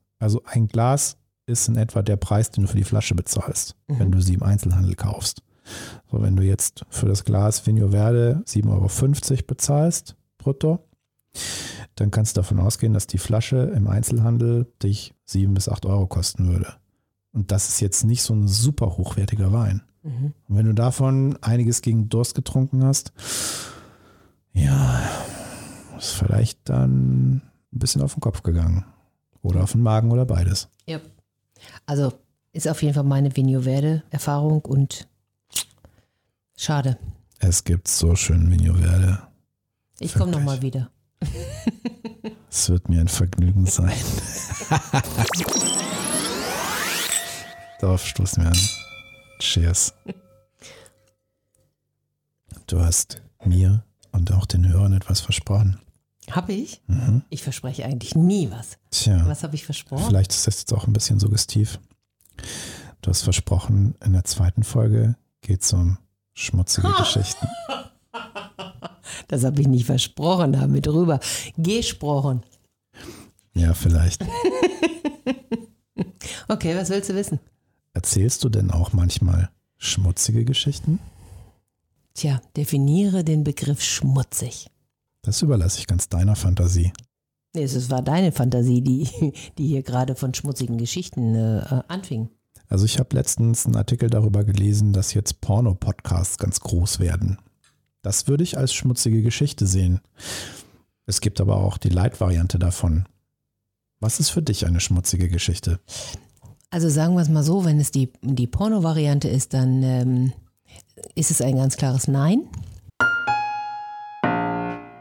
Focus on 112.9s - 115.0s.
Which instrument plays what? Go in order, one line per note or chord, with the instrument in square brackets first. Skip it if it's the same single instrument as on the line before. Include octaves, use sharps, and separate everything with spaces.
[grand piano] F6
G#5
A#1